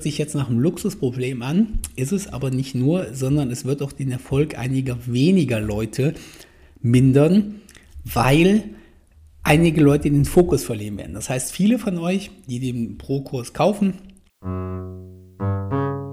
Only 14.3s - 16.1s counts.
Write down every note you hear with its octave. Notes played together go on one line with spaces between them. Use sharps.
F#2
G2
C#3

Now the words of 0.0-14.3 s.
sich jetzt nach einem Luxusproblem an, ist es aber nicht nur, sondern es wird auch den Erfolg einiger weniger Leute mindern, weil einige Leute den Fokus verlieren werden. Das heißt, viele von euch, die den Pro-Kurs kaufen